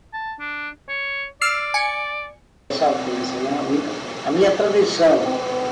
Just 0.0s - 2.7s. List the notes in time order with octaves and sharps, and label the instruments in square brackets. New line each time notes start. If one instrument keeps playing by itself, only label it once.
[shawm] A5
D4
C#5
[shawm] D5 [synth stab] E6 F6 C7
[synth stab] G#5 C#7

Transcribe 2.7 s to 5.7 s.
saltense, né? A minha, a minha tradição,